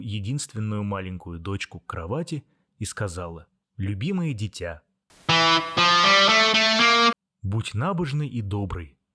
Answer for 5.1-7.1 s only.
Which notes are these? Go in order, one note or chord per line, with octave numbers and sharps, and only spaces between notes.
E3
F3
G3
A3
A3
A#3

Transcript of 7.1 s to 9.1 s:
будь набожный и добрый,